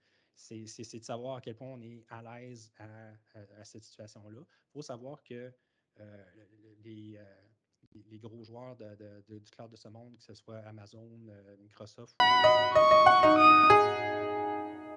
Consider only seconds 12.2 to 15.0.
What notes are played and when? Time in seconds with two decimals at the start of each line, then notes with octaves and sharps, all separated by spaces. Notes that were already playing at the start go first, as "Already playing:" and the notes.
Already playing: F#5 B5
12.44 D#5
12.75 D#5 C#6
12.91 D#5
13.06 F#5
13.23 D#4
13.39 D#6
13.70 G#4